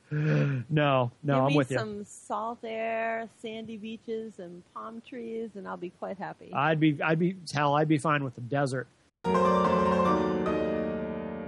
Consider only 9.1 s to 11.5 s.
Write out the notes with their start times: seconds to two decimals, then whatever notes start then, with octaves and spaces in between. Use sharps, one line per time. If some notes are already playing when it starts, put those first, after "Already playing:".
9.24 F#2 F#3 A3 A#4 A#5
9.34 C5 C6
9.45 D5 D6
9.55 D6
9.65 F#2 F#3 A3 C5 C6
9.78 C5 C6
9.85 A#5
9.91 C5 C6
10.05 D#2 D#3 F#3 A3 D5 D6
10.46 D#2 D#3 F#3 A3 D#5 D#6